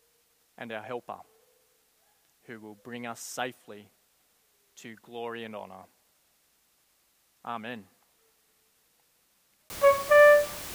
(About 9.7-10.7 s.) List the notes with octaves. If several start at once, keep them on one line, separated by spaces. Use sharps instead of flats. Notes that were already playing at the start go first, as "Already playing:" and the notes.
C#5
D5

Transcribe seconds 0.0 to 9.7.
and our helper, who will bring us safely to glory and honor. Amen.